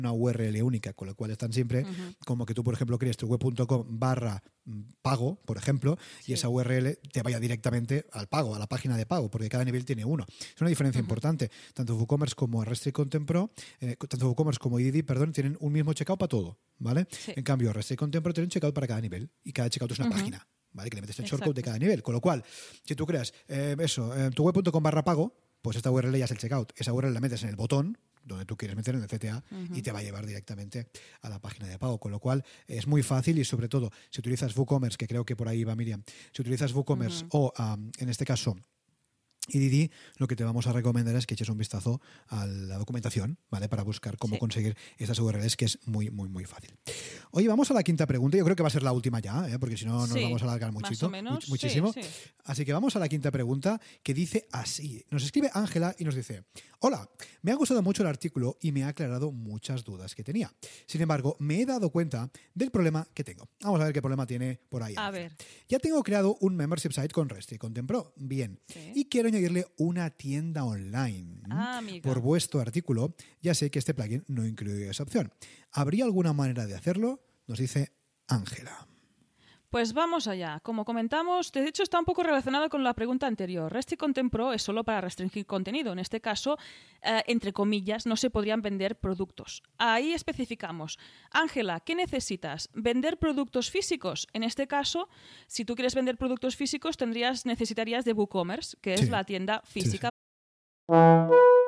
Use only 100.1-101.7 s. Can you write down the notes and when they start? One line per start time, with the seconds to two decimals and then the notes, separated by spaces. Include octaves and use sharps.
100.90 E3
101.30 B4